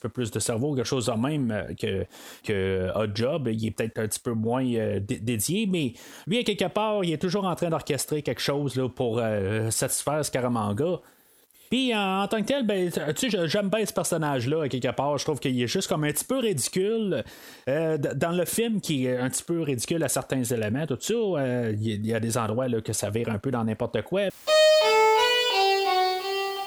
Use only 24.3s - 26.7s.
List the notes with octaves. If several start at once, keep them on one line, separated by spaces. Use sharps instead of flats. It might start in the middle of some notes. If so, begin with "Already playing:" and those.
D#5
A4
B4
G4
F#4
G4